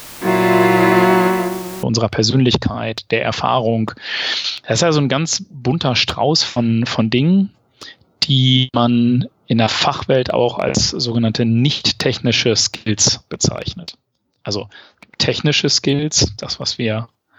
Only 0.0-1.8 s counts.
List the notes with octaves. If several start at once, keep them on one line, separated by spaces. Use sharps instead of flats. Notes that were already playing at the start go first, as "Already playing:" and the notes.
A#2 F#3 E4 F4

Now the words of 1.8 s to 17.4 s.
unserer Persönlichkeit, der Erfahrung. Das ist also ein ganz bunter Strauß von, von Dingen, die man in der Fachwelt auch als sogenannte nicht technische Skills bezeichnet. Also technische Skills, das, was wir